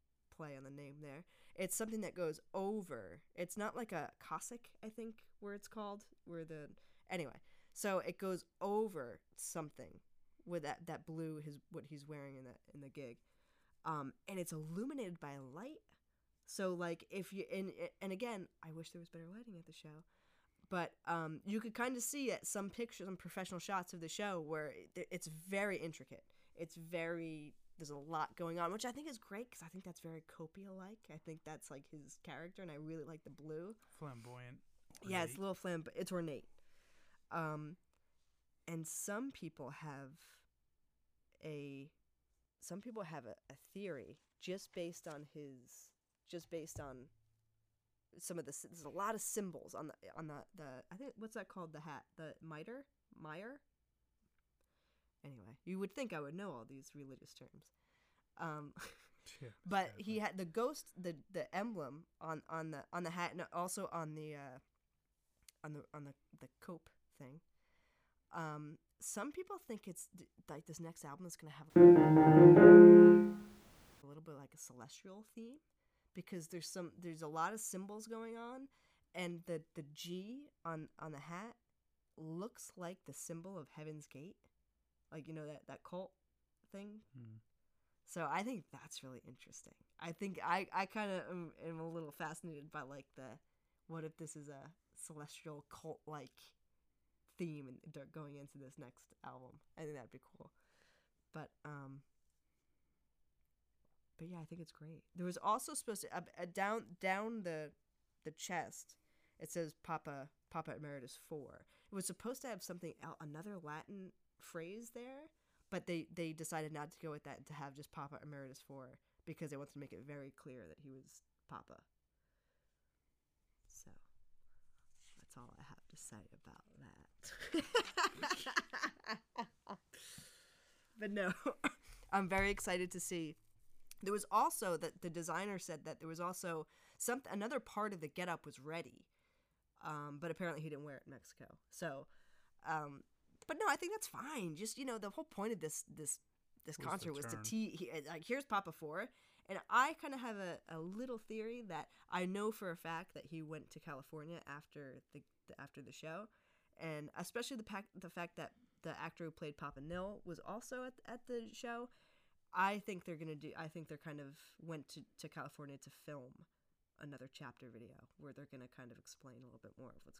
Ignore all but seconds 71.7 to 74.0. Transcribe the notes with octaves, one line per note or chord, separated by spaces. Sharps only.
F3
D#3
D#3
D#3
F3
F3 G#3